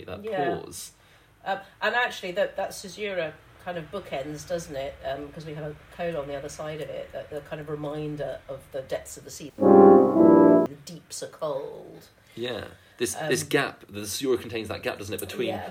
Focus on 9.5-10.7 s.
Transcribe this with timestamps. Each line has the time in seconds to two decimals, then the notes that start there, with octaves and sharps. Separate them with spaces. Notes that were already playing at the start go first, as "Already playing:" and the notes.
9.61 C2 G#2 G3 C4 C#4 F4
10.14 A#1 G2 D4 E4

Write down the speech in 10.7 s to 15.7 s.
The deeps are cold. Yeah, this Um, this gap, the Caesura contains that gap, doesn't it, between Yeah.